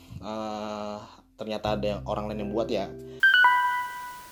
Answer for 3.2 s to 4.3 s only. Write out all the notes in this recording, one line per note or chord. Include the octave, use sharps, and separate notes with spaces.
G6
F#6
B5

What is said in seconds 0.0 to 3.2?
uh, ternyata ada orang lain yang buat ya